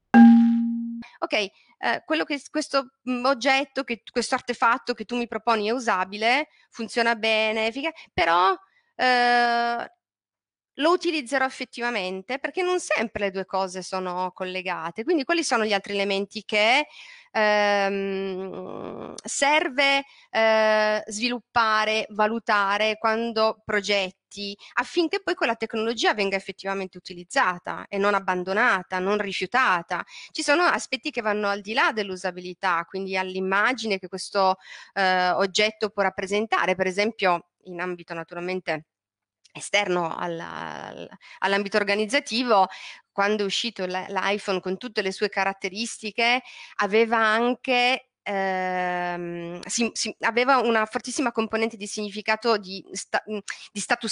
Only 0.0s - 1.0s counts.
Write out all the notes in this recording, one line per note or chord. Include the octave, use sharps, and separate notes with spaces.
A#3